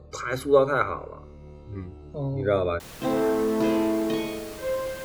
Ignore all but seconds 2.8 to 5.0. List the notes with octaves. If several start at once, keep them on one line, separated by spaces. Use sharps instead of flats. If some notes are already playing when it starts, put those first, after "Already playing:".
A3 C4 E4 C5
E4 G#4 C5
D#5 C#6
C5